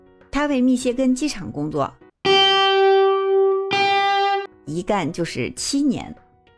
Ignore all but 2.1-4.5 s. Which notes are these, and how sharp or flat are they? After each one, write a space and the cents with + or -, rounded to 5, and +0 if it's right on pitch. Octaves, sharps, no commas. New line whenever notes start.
G4 -15
G4 +20